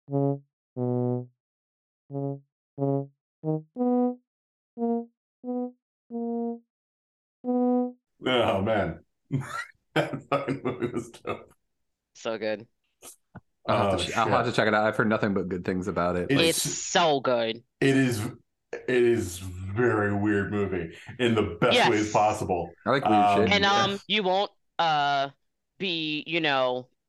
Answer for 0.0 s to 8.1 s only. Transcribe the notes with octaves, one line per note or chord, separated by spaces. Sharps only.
C#3
B2
C#3
C#3
D#3
B3
A#3
B3
A#3
B3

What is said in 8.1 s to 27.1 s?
Oh man. that fucking movie was dope. So good. I'll, have Oh, to, I'll have to check it out. I've heard nothing but good things about it. It's- It's so good. It is. It is very weird movie in the best Yes. ways possible. I like weird Um, shit. And um, you won't uh be, you know,